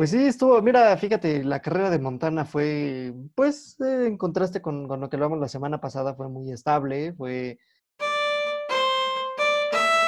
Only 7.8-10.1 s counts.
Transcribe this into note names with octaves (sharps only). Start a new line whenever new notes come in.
D5
C5
D5
E5